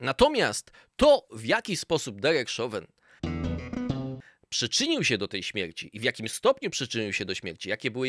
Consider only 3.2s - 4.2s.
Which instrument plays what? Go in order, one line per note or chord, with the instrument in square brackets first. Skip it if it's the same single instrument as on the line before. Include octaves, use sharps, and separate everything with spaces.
[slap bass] E2 D3
F#1 E2 B3
B2
A#3 B3
C3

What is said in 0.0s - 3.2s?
Natomiast to, w jaki sposób Derek Chauvin